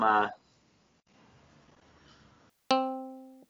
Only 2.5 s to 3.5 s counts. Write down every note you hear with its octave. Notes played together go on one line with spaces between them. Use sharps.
C4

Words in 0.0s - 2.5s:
Maar